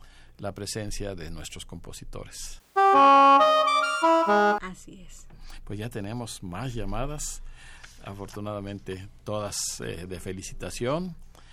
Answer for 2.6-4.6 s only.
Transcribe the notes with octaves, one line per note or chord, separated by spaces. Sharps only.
G4
C#4
D#5
D6
F6
E4
G#3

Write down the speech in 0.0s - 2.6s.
la presencia de nuestros compositores.